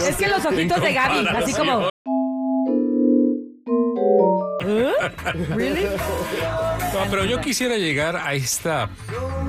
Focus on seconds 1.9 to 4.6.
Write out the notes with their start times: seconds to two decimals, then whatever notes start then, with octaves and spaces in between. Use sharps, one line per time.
2.06 C4 E5 G#5
2.66 B3 D4 E4 A4 A#4 C5
3.66 A#3 B3 A#4 E5 C6
3.96 G#3 G4 G#4 B4 C#5 F#5
4.18 F#3 F4 D5 A#5
4.36 A4 D5 D#5 D6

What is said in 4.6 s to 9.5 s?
¿eh? ¿Really? No, pero yo quisiera llegar a esta